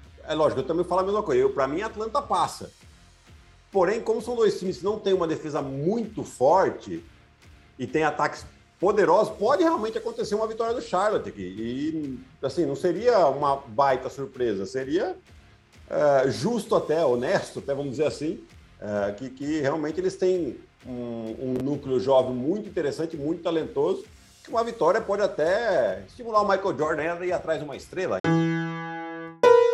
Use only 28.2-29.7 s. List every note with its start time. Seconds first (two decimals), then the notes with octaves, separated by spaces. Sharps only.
28.24 E3
29.43 A#4 B4